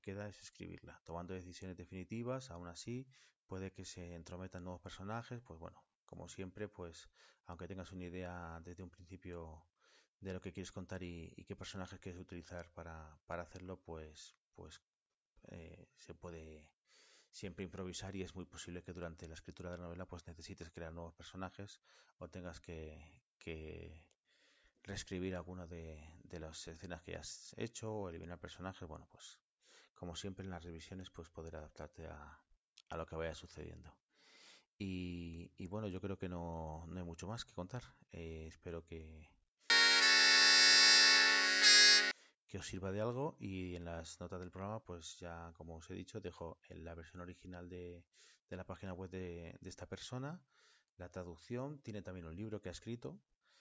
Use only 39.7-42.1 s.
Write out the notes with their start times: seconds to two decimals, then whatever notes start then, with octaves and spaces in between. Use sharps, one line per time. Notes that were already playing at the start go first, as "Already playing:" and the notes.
Already playing: G#3 C#4 F#4 A#4
40.01 A4
41.60 G#4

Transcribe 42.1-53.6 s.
os sirva de algo y en las notas del programa, pues ya como os he dicho, dejo la versión original de, la página web de, esta persona, la traducción, tiene también un libro que ha escrito